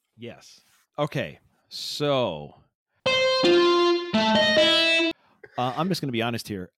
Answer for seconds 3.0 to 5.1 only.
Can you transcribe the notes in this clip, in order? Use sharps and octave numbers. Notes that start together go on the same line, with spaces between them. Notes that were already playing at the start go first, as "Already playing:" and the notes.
C5
F4
A3
D#5
E4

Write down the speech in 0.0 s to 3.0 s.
Yes. Okay. So